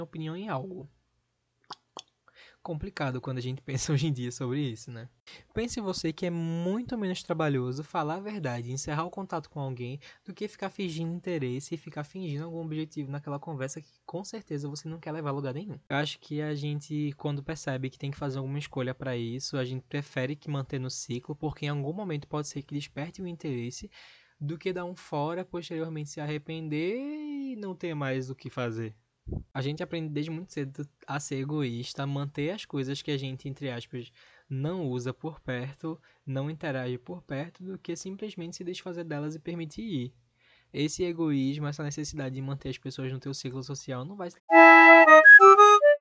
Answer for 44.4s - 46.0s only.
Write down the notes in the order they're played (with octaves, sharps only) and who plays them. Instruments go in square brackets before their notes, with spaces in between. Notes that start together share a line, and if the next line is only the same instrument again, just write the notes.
[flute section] E4 E5 G#5 A5
D#4 D#5 D#6
G#6
G4 G5 E6
G#4 D#6
D5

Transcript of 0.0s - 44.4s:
opinião em algo complicado quando a gente pensa hoje em dia sobre isso, né? Pense você que é muito menos trabalhoso falar a verdade, encerrar o contato com alguém, do que ficar fingindo interesse e ficar fingindo algum objetivo naquela conversa que com certeza você não quer levar a lugar nenhum. Eu acho que a gente, quando percebe que tem que fazer alguma escolha para isso, a gente prefere que manter no ciclo, porque em algum momento pode ser que desperte o interesse, do que dar um fora, posteriormente se arrepender e não ter mais o que fazer. A gente aprende desde muito cedo a ser egoísta, manter as coisas que a gente, entre aspas, não usa por perto, não interage por perto, do que simplesmente se desfazer delas e permitir ir. Esse egoísmo, essa necessidade de manter as pessoas no teu ciclo social não vai te